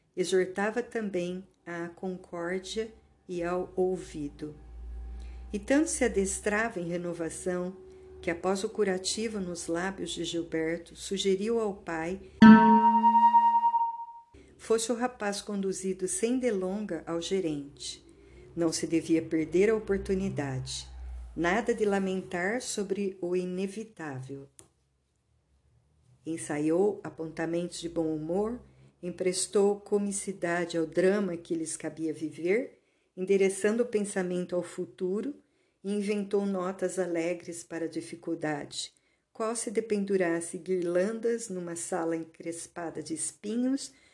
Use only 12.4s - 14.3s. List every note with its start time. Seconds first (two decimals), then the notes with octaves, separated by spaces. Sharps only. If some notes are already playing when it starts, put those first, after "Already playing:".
12.42 A3 A#5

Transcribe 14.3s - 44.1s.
fosse o rapaz conduzido sem delonga ao gerente. Não se devia perder a oportunidade. Nada de lamentar sobre o inevitável. Ensaiou apontamentos de bom humor, emprestou comicidade ao drama que lhes cabia viver, endereçando o pensamento ao futuro inventou notas alegres para a dificuldade, qual se dependurasse guirlandas numa sala encrespada de espinhos,